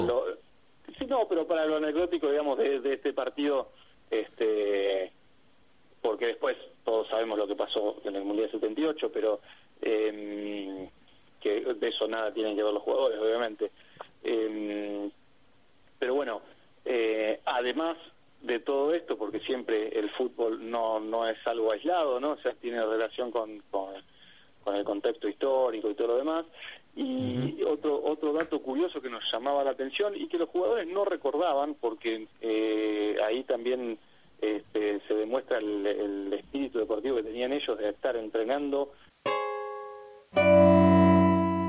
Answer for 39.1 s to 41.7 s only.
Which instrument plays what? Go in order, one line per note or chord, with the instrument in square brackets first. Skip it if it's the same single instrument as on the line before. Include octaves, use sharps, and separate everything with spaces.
[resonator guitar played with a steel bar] G#4 C5 C#5
[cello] F#2 E4 [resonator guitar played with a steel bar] F#4 D5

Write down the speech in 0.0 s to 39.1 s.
lo- sí, no, pero para lo anecdótico, digamos, de, de este partido, este, porque después todos sabemos lo que pasó en el Mundial 78, pero eh, que de eso nada tienen que ver los jugadores, obviamente. Eh, pero bueno, eh, además de todo esto, porque siempre el fútbol no, no es algo aislado, ¿no? O sea, tiene relación con, con, con el contexto histórico y todo lo demás. Y otro, otro dato curioso que nos llamaba la atención y que los jugadores no recordaban, porque eh, ahí también este, se demuestra el, el espíritu deportivo que tenían ellos de estar entrenando